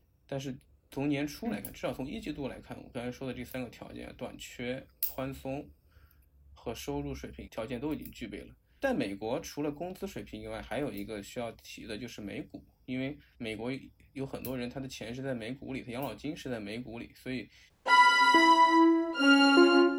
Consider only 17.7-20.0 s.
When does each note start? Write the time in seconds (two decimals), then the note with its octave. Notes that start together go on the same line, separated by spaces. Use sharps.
17.88 B5 F6
18.34 E4
19.16 C#4 F6
19.57 F4